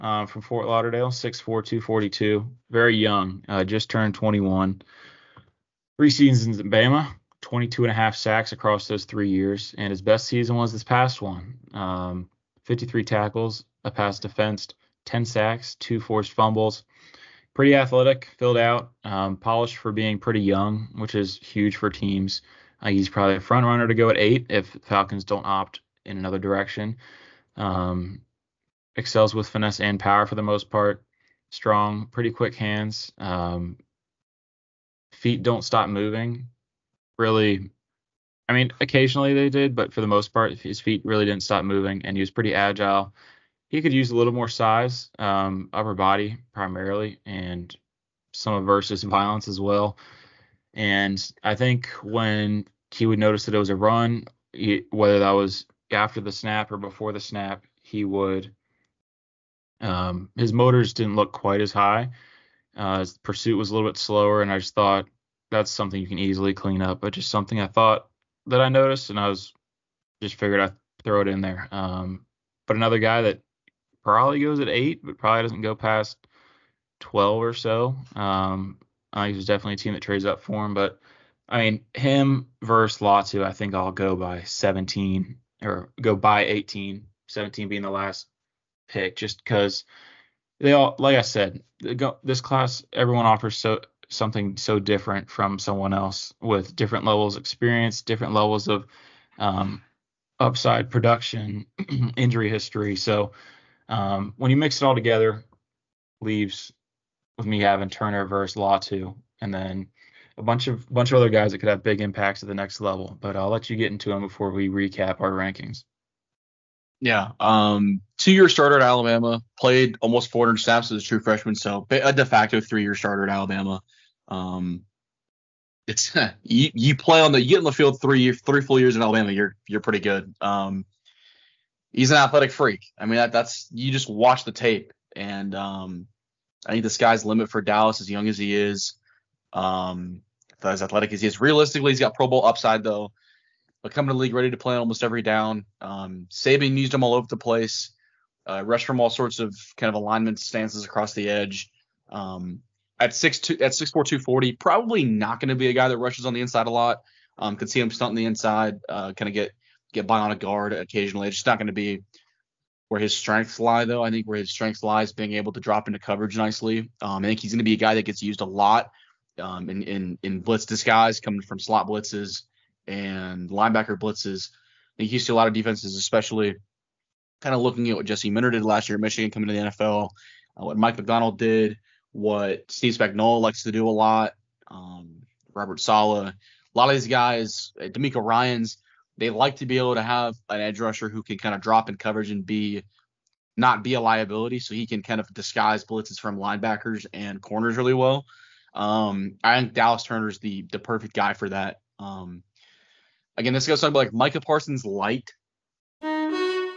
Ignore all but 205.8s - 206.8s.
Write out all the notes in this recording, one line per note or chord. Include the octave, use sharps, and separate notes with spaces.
D#4
F#4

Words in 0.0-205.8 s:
Um, from Fort Lauderdale, 6'4", 242. Very young. Uh, just turned 21. Three seasons in Bama, 22 and a half sacks across those three years. And his best season was this past one. Um, 53 tackles, a pass defensed, 10 sacks, two forced fumbles. Pretty athletic, filled out, um, polished for being pretty young, which is huge for teams. Uh, he's probably a front runner to go at eight if Falcons don't opt in another direction. Um, excels with finesse and power for the most part. Strong, pretty quick hands. Um, feet don't stop moving. Really, I mean, occasionally they did, but for the most part, his feet really didn't stop moving, and he was pretty agile. He could use a little more size, um, upper body primarily, and some of Verse's violence as well. And I think when he would notice that it was a run, he, whether that was after the snap or before the snap, he would. Um, his motors didn't look quite as high. Uh, his pursuit was a little bit slower, and I just thought that's something you can easily clean up. But just something I thought that I noticed, and I was just figured I'd throw it in there. Um, but another guy that probably goes at eight, but probably doesn't go past 12 or so. Um, I think there's definitely a team that trades up for him, but I mean, him versus Latu, I think I'll go by 17 or go by 18, 17 being the last pick, just because they all, like I said, this class, everyone offers so something so different from someone else with different levels of experience, different levels of um, upside production, injury history. So um, when you mix it all together, leaves with me having Turner versus Latu, and then a bunch of bunch of other guys that could have big impacts at the next level. But I'll let you get into them before we recap our rankings. Yeah, um, two-year starter at Alabama, played almost 400 snaps as a true freshman, so a de facto three-year starter at Alabama. Um, it's you, you play on the you get in the field three three full years in Alabama, you're you're pretty good. Um, he's an athletic freak. I mean that that's you just watch the tape, and um, I think the sky's limit for Dallas as young as he is. Um, as athletic as he is. Realistically, he's got Pro Bowl upside though. But coming to the league ready to play on almost every down. Um, used him all over the place. Uh, rushed from all sorts of kind of alignment stances across the edge. Um, at six two, at six four two forty, probably not going to be a guy that rushes on the inside a lot. Um, could see him stunting the inside, uh, kind of get get by on a guard occasionally. It's just not going to be where his strengths lie, though. I think where his strengths lies being able to drop into coverage nicely. Um, I think he's going to be a guy that gets used a lot um, in, in in blitz disguise, coming from slot blitzes and linebacker blitzes. I think you see a lot of defenses, especially kind of looking at what Jesse Minter did last year at Michigan coming to the NFL, uh, what Mike Macdonald did, what Steve Spagnuolo likes to do a lot, um, Robert Saleh. a lot of these guys, uh, DeMeco Ryans, they like to be able to have an edge rusher who can kind of drop in coverage and be not be a liability, so he can kind of disguise blitzes from linebackers and corners really well. Um, I think Dallas Turner is the the perfect guy for that. Um, again, this goes talking about like Micah Parsons light